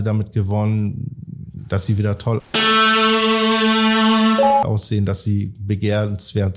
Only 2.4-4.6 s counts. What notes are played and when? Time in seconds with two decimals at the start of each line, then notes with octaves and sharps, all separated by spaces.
2.55 A3
4.38 C#5 G#5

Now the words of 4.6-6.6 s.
aussehen, dass sie begehrenswert